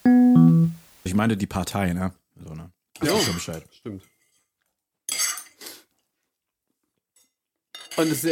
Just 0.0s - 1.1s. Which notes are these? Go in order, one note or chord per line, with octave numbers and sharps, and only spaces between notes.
B3
E3